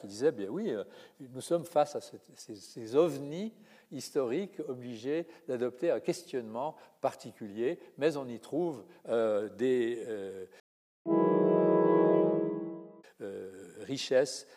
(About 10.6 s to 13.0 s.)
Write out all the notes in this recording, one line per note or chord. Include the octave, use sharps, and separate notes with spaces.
D#3 E3 F#3 G#3 D#4 E4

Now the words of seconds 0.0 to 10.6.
qui disait, bien oui, nous sommes face à ces, ovnis historique obligé d'adopter un questionnement particulier, mais on y trouve des euh,